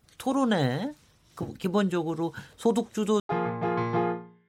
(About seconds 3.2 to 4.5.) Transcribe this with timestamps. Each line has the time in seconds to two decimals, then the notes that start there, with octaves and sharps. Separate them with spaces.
3.29 F3 A#3 F4 G#4
3.45 A#2
3.61 F3 A#3 F4 G#4
3.77 A#2
3.93 F3 A#3 F4 G#4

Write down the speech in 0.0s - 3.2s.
토론에 그 기본적으로 소득주도